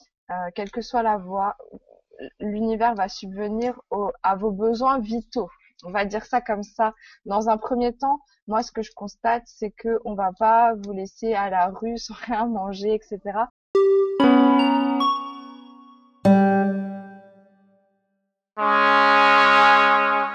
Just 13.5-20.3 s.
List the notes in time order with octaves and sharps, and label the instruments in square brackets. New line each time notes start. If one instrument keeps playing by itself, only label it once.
[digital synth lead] G4
[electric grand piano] B3 C#4 [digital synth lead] B5
[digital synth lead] A#5
C#6
[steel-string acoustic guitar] G3
[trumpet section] G#3 C#4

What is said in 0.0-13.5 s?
euh, quelle que soit la voie, l'univers va subvenir au- à vos besoins vitaux. On va dire ça comme ça. Dans un premier temps, moi, ce que je constate, c'est que on va pas vous laisser à la rue sans rien manger, etc.